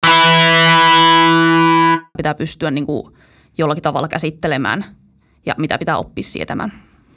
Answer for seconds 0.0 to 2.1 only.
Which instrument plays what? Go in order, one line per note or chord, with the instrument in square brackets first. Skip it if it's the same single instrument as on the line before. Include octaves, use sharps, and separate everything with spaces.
[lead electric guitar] E3 E4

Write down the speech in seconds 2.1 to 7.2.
pitää pystyä niin kuin jollakin tavalla käsittelemään ja mitä pitää oppia sietämään.